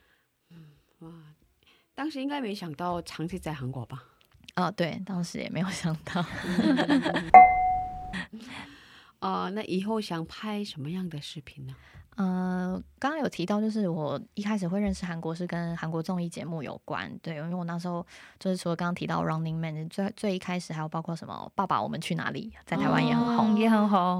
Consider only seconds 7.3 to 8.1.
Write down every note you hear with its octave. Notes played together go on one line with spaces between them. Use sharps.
F#5